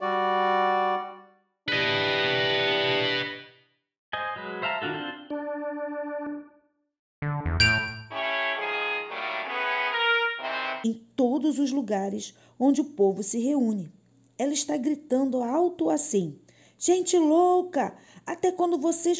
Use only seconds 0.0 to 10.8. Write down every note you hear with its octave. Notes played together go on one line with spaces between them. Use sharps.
G3 F#4 D5
E3 D4 G4 B4 D#5
C5 D#5 G#5
F#3 G#3 B4
C5 E5 F5 A5 A#5
D#3 D4 F4 F#4 A4
C4 D4 F4 C5
D4
D3
E2
A2 G6 D7 F7
A3 C#4 E4 G4 C#5
D#3 F3 G#3 G#4
A2 D#3 F#3 G3 A3 A#3
A2 B3 C#4 G#4 B4
A#4
E2 C3 D#3 E3 C4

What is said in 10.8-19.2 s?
em todos os lugares onde o povo se reúne. Ela está gritando alto assim: Gente louca! Até quando vocês